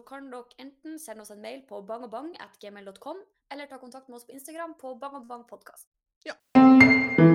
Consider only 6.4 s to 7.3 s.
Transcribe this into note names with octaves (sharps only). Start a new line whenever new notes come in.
C4
C7
E3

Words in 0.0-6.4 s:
kan dere enten sende oss en mail på bangabang.gmail.com, eller ta kontakt med oss på Instagram på bangabangpodkast.